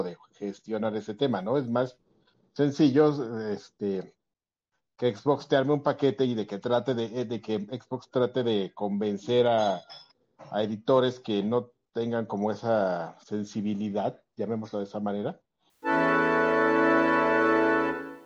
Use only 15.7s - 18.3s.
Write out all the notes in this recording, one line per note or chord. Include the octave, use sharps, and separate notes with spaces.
E2 C#4 E4 A4 B4 A5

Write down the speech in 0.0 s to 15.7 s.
de gestionar ese tema, ¿no? Es más sencillo, este, que Xbox te arme un paquete y de que trate de, de que Xbox trate de convencer a, a editores que no tengan como esa sensibilidad, llamémoslo de esa manera,